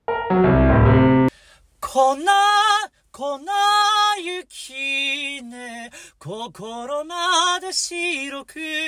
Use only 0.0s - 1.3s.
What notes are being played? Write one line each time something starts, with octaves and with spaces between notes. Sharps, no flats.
A#4
F#3
C2
D1
C3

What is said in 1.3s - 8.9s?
こんな、こんな雪ね、心まで白く